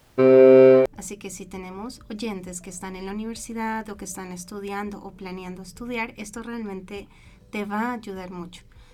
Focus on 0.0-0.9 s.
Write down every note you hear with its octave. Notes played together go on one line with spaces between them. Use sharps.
C3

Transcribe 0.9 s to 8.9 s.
Así que si tenemos oyentes que están en la universidad o que están estudiando o planeando estudiar, esto realmente te va a ayudar mucho.